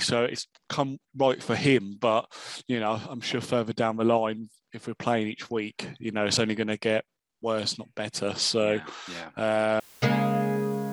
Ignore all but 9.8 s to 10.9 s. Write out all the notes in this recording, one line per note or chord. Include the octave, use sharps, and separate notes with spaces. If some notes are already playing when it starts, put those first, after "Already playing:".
C#3 G#3 A#3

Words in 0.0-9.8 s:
So it's come right for him, but you know, I'm sure further down the line, if we're playing each week, you know, it's only going to get worse, not better. So, yeah. yeah.